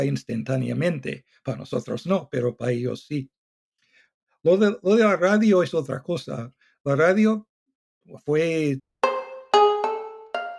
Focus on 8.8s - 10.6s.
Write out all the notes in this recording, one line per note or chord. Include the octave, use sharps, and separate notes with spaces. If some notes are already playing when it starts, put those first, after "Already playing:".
C5
G#4
A4
F5